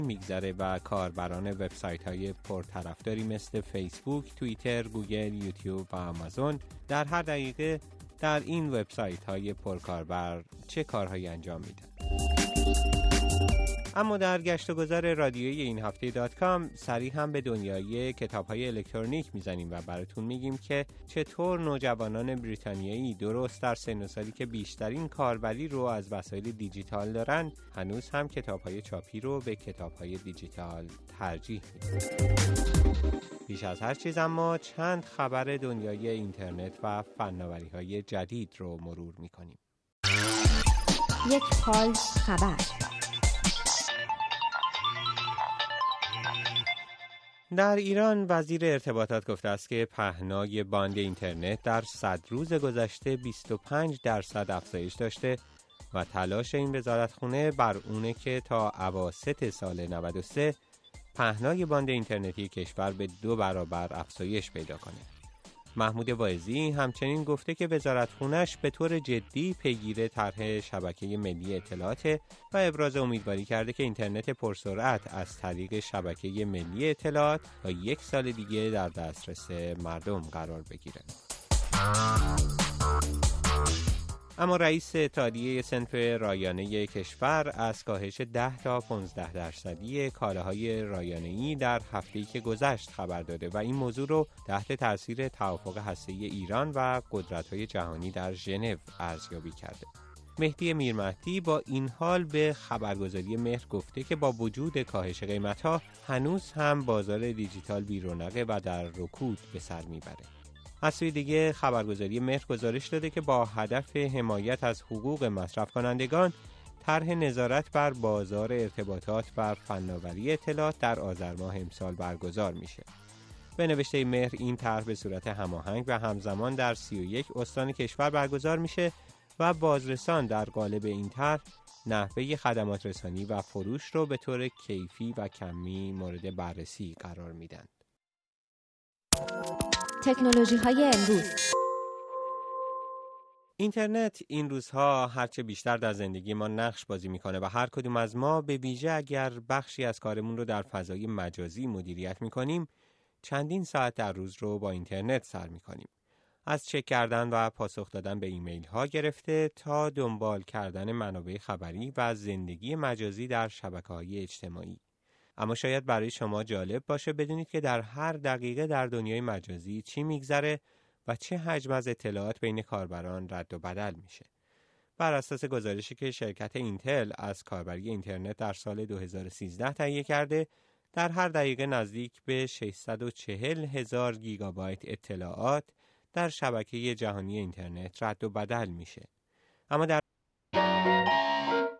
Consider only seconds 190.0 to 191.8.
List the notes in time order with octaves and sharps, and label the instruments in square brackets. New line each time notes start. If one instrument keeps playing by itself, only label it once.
[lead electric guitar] F#2 [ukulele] E4 G#4 D5 [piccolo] A#5
[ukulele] F#4 B4 F5
[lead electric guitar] C#4 C6 [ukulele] E5 G5 G#5
[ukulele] A#4 E5 A#5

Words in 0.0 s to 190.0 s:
میگذره و کاربران وبسایت های پرطرفداری مثل فیسبوک، توییتر، گوگل، یوتیوب و آمازون در هر دقیقه در این وبسایت های پرکاربر چه کارهایی انجام میدن. اما در گشت و گذار رادیویی این هفته دات کام سری هم به دنیای کتاب های الکترونیک می‌زنیم و براتون میگیم که چطور نوجوانان بریتانیایی درست در سنی که بیشترین کاربری رو از وسایل دیجیتال دارن هنوز هم کتاب های چاپی رو به کتاب های دیجیتال ترجیح میدن بیش از هر چیز اما چند خبر دنیای اینترنت و فناوری های جدید رو مرور می‌کنیم. یک پال خبر. در ایران وزیر ارتباطات گفته است که پهنای باند اینترنت در صد روز گذشته 25 درصد افزایش داشته و تلاش این وزارتخونه بر اونه که تا عواست سال 93 پهنای باند اینترنتی کشور به دو برابر افزایش پیدا کنه. محمود واعظی همچنین گفته که وزارتخونش به طور جدی پیگیر طرح شبکه ملی اطلاعات و ابراز امیدواری کرده که اینترنت پرسرعت از طریق شبکه ملی اطلاعات تا یک سال دیگه در دسترس مردم قرار بگیره. اما رئیس اتحادیه سنف رایانه کشور از کاهش 10 تا 15 درصدی کالاهای رایانه‌ای در هفته‌ای که گذشت خبر داده و این موضوع رو تحت تاثیر توافق هسته‌ای ایران و قدرت‌های جهانی در ژنو ارزیابی کرده. مهدی میرمهدی با این حال به خبرگزاری مهر گفته که با وجود کاهش قیمتها هنوز هم بازار دیجیتال بیرونقه و در رکود به سر می‌بره. از سوی دیگه خبرگزاری مهر گزارش داده که با هدف حمایت از حقوق مصرف کنندگان طرح نظارت بر بازار ارتباطات بر فناوری اطلاعات در آذر ماه امسال برگزار میشه. به نوشته مهر این طرح به صورت هماهنگ و همزمان در 31 استان کشور برگزار میشه و بازرسان در قالب این طرح نحوه خدمات رسانی و فروش رو به طور کیفی و کمی مورد بررسی قرار میدن. تکنولوژی های امروز. اینترنت این روزها هرچه بیشتر در زندگی ما نقش بازی می‌کنه و هر کدوم از ما به ویژه اگر بخشی از کارمون رو در فضای مجازی مدیریت می‌کنیم چندین ساعت در روز رو با اینترنت سر می‌کنیم. از چک کردن و پاسخ دادن به ایمیل ها گرفته تا دنبال کردن منابع خبری و زندگی مجازی در شبکه های اجتماعی. اما شاید برای شما جالب باشه بدونید که در هر دقیقه در دنیای مجازی چی میگذره و چه حجم از اطلاعات بین کاربران رد و بدل میشه. بر اساس گزارشی که شرکت اینتل از کاربری اینترنت در سال 2013 تهیه کرده، در هر دقیقه نزدیک به 640 هزار گیگابایت اطلاعات در شبکه جهانی اینترنت رد و بدل میشه. اما در